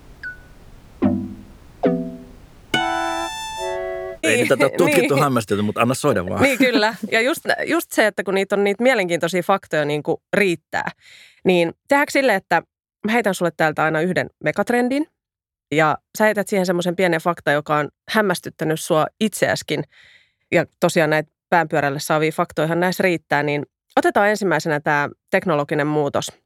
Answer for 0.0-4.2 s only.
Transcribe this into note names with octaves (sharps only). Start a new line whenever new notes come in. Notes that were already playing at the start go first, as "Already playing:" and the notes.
F#6
G2 G3 G#3 B3 C4 E4
F3 B3 C4 G4 B4 E5
E4 F#5 G5 A5
F#4 C#5 E5